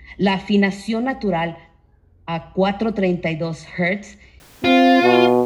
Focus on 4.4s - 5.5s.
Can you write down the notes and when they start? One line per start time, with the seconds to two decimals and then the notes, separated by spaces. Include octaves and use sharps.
4.64 C4 F4
5.03 B2